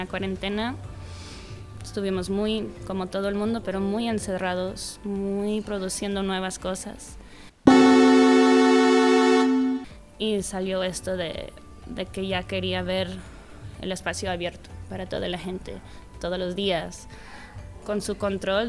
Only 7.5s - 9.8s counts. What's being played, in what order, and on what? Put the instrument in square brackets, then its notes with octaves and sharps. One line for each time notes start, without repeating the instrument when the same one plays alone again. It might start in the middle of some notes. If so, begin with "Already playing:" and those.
[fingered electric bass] C4 [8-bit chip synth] F#4 A4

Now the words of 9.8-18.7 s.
Y salió esto de, de que ya quería ver el espacio abierto para toda la gente, todos los días, con su control